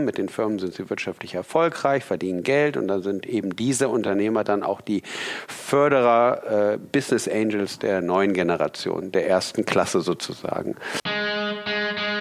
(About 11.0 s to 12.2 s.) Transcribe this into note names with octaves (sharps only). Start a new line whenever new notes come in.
G#3
G#3
G#3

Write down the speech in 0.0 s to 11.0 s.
Mit den Firmen sind sie wirtschaftlich erfolgreich, verdienen Geld und dann sind eben diese Unternehmer dann auch die Förderer, äh, Business Angels der neuen Generation, der ersten Klasse sozusagen,